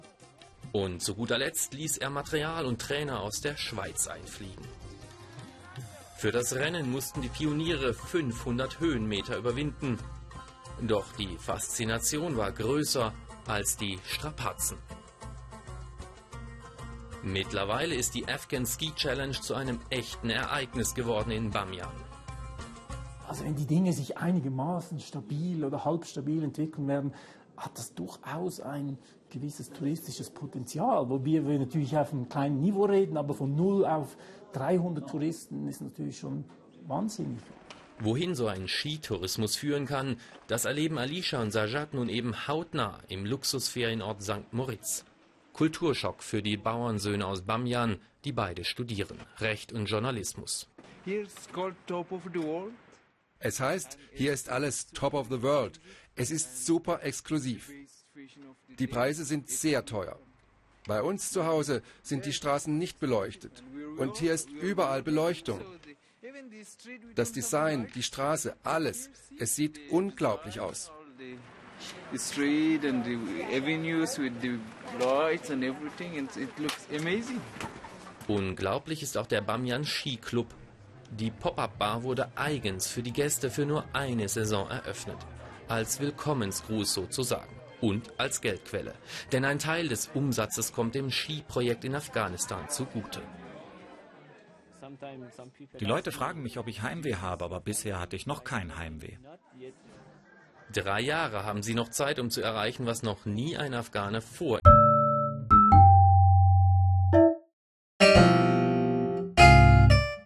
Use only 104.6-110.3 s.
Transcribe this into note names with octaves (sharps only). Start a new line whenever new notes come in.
A2 C#3 D5 E6
G#3 E6
F#2 G5
E4 D5 E5
G3 D#4 G4
C2 B2 F3
C2 G#2 F4 G#4 F5
D5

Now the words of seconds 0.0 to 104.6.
Und zu guter Letzt ließ er Material und Trainer aus der Schweiz einfliegen. Für das Rennen mussten die Pioniere 500 Höhenmeter überwinden. Doch die Faszination war größer als die Strapazen. Mittlerweile ist die Afghan Ski Challenge zu einem echten Ereignis geworden in Bamiyan. Also wenn die Dinge sich einigermaßen stabil oder halb stabil entwickeln werden, hat das durchaus ein gewisses touristisches Potenzial. Wobei wir natürlich auf einem kleinen Niveau reden, aber von 0 auf 300 Touristen ist natürlich schon wahnsinnig. Wohin so ein Skitourismus führen kann, das erleben Alicia und Sajad nun eben hautnah im Luxusferienort St. Moritz. Kulturschock für die Bauernsöhne aus Bamiyan, die beide studieren, Recht und Journalismus. Es heißt, hier ist alles Top of the World. Es ist super exklusiv. Die Preise sind sehr teuer. Bei uns zu Hause sind die Straßen nicht beleuchtet. Und hier ist überall Beleuchtung. Das Design, die Straße, alles. Es sieht unglaublich aus. street and the avenues with the lights and everything. And it looks amazing. Unglaublich ist auch der Bamian Ski Club. Die Pop-up-Bar wurde eigens für die Gäste für nur eine Saison eröffnet. Als Willkommensgruß sozusagen. Und als Geldquelle. Denn ein Teil des Umsatzes kommt dem Skiprojekt in Afghanistan zugute. Die Leute fragen mich, ob ich Heimweh habe, aber bisher hatte ich noch kein Heimweh. Drei Jahre haben sie noch Zeit, um zu erreichen, was noch nie ein Afghane vor